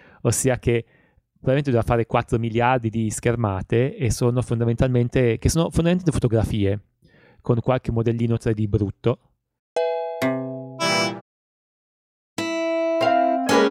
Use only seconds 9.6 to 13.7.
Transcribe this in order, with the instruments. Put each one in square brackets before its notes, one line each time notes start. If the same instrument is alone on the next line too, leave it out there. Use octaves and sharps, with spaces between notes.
[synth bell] B4 E5 G#5
[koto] C3
[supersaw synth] A#2 E3 G3 [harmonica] E4
[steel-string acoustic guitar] E4
[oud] C4 F5
[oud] G#3 A#3 B4 [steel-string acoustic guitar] C#4 G4 G#4